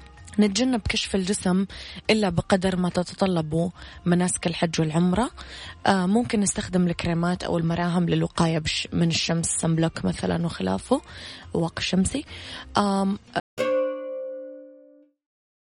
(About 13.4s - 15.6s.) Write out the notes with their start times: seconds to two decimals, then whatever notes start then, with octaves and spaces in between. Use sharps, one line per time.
13.58 D4 C5 C#5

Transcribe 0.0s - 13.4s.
نتجنب كشف الجسم إلا بقدر ما تتطلبه مناسك الحج والعمرة. آه ممكن نستخدم الكريمات أو المراهم للوقاية من الشمس سمبلوك مثلا وخلافه واقي شمسي. آه